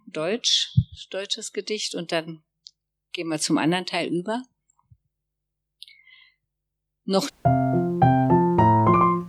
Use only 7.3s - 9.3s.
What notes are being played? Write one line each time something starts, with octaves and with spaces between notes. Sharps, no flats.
C3 F5
F3
C3 G5
F3 A5
A2 A#5
F3 C6
D6
C6